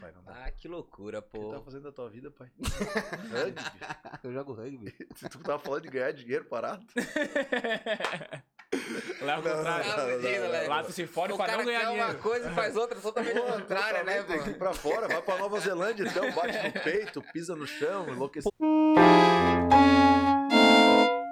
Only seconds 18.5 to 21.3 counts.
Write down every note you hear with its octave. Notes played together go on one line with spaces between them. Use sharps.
D#4
F3 E4 G4 G#4
F2
C#4 G#5
A3 A#3 C4 D#4 F5
B4